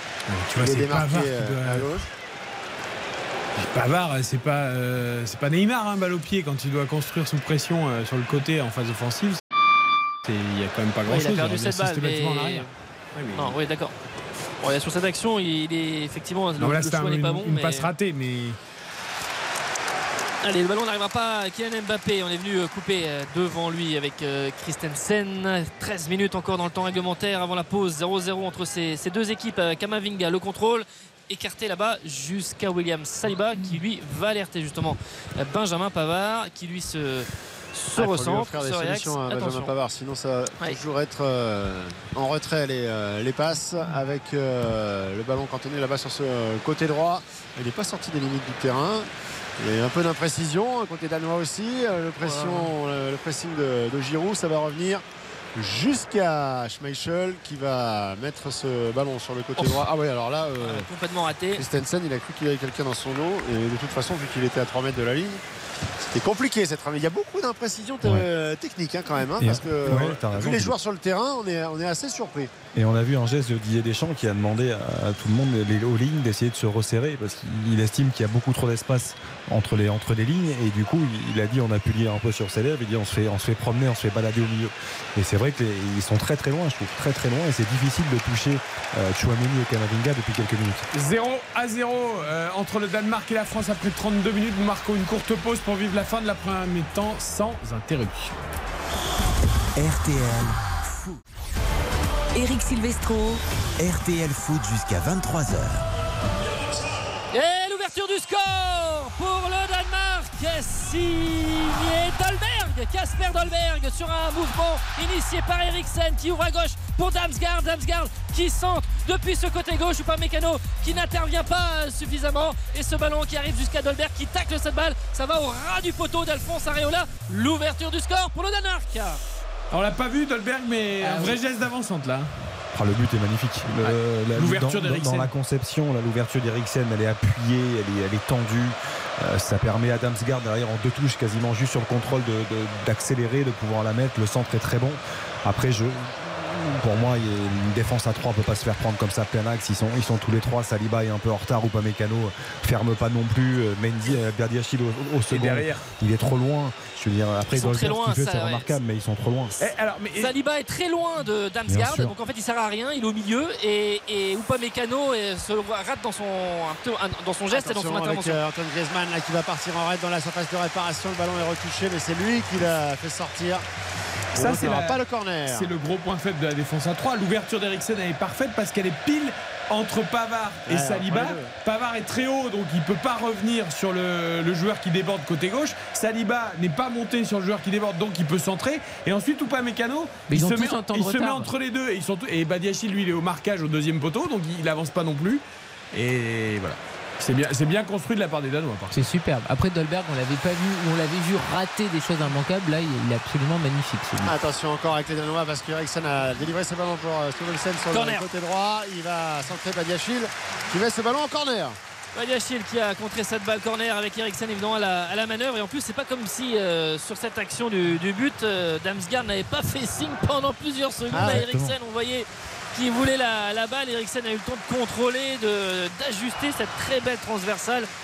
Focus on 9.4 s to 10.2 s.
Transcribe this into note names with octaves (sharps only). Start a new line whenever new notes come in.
D6